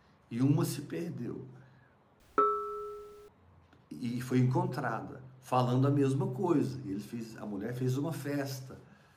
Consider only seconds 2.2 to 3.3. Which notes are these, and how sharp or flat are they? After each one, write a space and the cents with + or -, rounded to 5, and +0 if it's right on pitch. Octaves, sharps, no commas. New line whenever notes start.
G#4 +0 E6 +0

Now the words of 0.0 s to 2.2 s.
e uma se perdeu